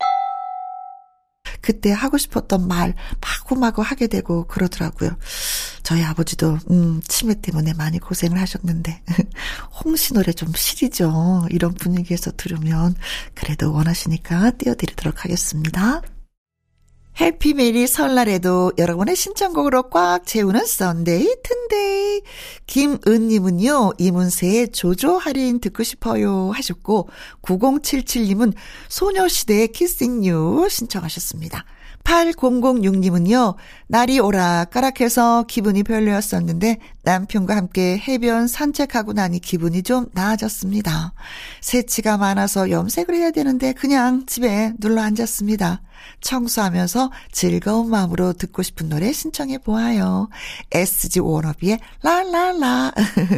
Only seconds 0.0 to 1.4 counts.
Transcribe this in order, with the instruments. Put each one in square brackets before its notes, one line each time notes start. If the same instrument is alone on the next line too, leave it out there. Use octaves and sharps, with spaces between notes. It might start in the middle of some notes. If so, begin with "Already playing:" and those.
[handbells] F#5 G5 E6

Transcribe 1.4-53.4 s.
그때 하고 싶었던 말 마구마구 하게 되고 그러더라고요. 저희 아버지도 음 치매 때문에 많이 고생을 하셨는데 홍시 노래 좀 시리죠. 이런 분위기에서 들으면 그래도 원하시니까 띄워드리도록 하겠습니다. happy merry 설날에도 여러분의 신청곡으로 꽉 채우는 Sunday 튼데이. 김은님은요, 이문세의 조조 할인 듣고 싶어요 하셨고, 9077님은 소녀시대의 키싱 유 신청하셨습니다. 8006님은요, 날이 오락가락해서 기분이 별로였었는데 남편과 함께 해변 산책하고 나니 기분이 좀 나아졌습니다. 새치가 많아서 염색을 해야 되는데 그냥 집에 눌러 앉았습니다. 청소하면서 즐거운 마음으로 듣고 싶은 노래 신청해 보아요. SG 워너비의 라라라.